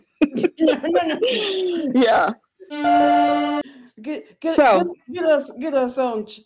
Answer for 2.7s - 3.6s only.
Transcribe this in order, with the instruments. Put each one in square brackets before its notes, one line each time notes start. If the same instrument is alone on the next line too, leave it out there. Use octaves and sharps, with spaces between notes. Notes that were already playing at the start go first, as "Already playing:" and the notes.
Already playing: [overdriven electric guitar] D4
[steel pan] F5
D5
F5
D5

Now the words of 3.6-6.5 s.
Get get, so, get, get us get us on